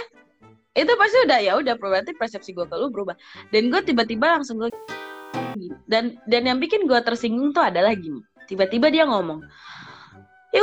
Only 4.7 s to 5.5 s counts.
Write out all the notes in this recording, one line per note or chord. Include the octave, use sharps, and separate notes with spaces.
A4
D#4 G4 B4
B2 E3 A3 C4 G5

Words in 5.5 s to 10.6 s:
gini. Dan dan yang bikin gue tersinggung tuh adalah gini. Tiba-tiba dia ngomong ya